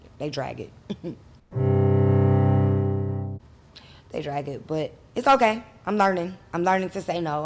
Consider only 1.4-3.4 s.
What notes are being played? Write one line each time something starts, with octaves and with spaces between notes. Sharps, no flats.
G2 C3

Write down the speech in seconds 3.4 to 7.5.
they drag it, but it's okay. I'm learning. I'm learning to say no.